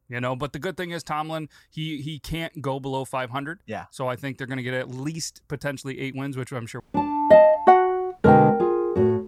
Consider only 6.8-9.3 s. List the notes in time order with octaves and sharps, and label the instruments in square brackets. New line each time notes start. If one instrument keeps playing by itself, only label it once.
[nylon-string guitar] D4 A5
[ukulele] D#5 [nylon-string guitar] F5 A5
[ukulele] F#4 F#5
[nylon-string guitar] B2 D3 G#3 [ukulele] A#4 G5
[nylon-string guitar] F4 G#4
A2 F#4